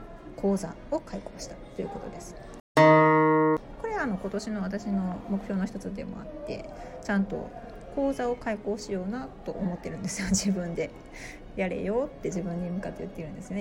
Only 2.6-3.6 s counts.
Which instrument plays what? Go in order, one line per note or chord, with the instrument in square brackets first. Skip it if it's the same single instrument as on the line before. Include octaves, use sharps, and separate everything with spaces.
[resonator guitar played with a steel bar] D#3